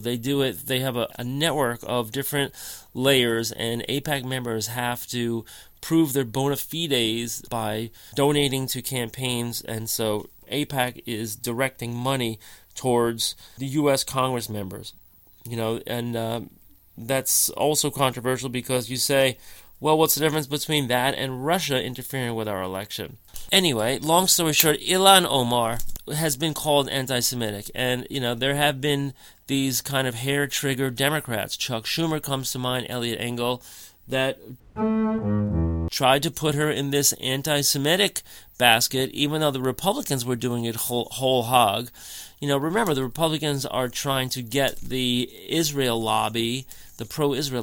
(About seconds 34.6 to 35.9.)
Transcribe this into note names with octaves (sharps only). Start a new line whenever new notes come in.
A3
G#2
E2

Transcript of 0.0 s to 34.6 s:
They do it. They have a, a, network of different layers, and AIPAC members have to prove their bona fides by donating to campaigns. And so AIPAC is directing money towards the U.S. Congress members. You know, and uh, that's also controversial because you say, well, what's the difference between that and Russia interfering with our election? Anyway, long story short, Ilhan Omar has been called anti-Semitic, and you know there have been these kind of hair-trigger Democrats. Chuck Schumer comes to mind, Eliot Engel, that